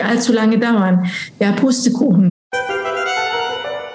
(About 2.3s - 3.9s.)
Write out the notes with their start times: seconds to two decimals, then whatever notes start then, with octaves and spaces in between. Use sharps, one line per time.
2.53 B4 G5
2.69 G4 F5
2.85 B4 E5
2.96 F5
3.06 F#5
3.17 A4
3.33 A#4
3.49 B4
3.64 D5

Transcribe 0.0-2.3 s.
allzu lange dauern. Ja, Pustekuchen,